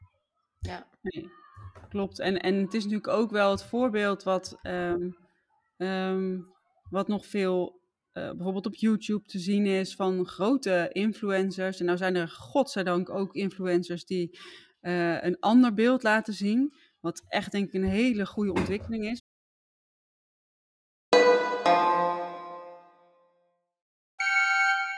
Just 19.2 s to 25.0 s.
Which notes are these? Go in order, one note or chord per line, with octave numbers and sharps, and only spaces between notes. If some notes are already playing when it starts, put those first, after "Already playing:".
B4
F3
G5 F6 C#7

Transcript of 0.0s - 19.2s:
Ja, klopt. En, en het is natuurlijk ook wel het voorbeeld wat, um, um, wat nog veel uh, bijvoorbeeld op YouTube te zien is van grote influencers. En nou zijn er godzijdank ook influencers die uh, een ander beeld laten zien. Wat echt denk ik een hele goede ontwikkeling is.